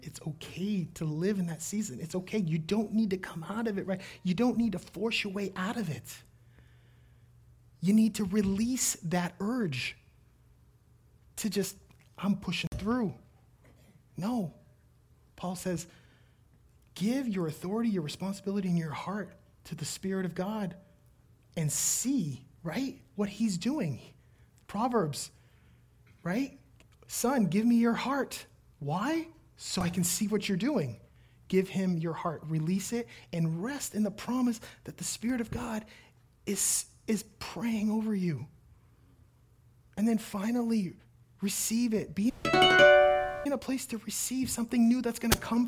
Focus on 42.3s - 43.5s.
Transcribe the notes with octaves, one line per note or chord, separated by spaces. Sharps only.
E5
F#4
F#5
C5
D5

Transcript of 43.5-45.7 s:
in a place to receive something new that's going to come